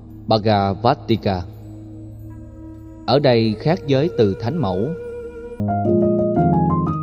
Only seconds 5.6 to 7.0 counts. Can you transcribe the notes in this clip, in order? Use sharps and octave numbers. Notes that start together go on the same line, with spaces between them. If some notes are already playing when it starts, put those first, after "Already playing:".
Already playing: G#2
F5
A#2 F3 G#3 D#5
D#5
D#5
F2 C3 D#3 G#3 F5
G#5
C6
D#3 D#6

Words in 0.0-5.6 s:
Bhagavatika ở đây khác với từ thánh mẫu.